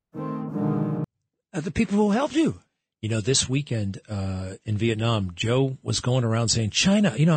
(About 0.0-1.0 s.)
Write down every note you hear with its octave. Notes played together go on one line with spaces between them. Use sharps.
D#3 A3 C4
B2 D3 D#3 F3 G#3